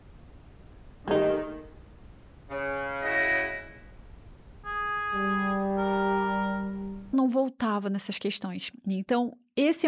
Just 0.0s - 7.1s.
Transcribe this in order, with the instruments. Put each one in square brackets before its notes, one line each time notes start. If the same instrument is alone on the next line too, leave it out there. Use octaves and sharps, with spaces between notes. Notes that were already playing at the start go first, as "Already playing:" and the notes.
[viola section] D#3 [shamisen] G#3 D#4 [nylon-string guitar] A3 G4
[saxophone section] C#3
[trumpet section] E4 F#4 D#5
[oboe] G#4
[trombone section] G3
[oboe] A#4